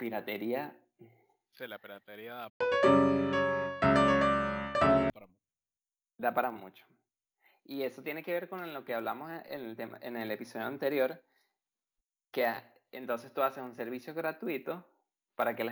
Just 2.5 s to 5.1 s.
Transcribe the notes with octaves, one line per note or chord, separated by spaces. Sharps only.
B4
C#5
F#2 C#3 G3 C#4 D5
C#5
C#2 C#3 F#3 E5
D5
C#5
D5
D5
D2 C#3 F#3 E5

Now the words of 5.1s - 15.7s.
para mucho. da para mucho. Y eso tiene que ver con lo que hablamos en el, tema, en el episodio anterior, que a- entonces tú haces un servicio gratuito para que la